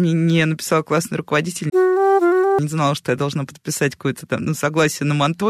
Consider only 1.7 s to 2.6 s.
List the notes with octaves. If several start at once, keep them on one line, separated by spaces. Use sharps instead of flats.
F#4
G4
F4
F#4
G4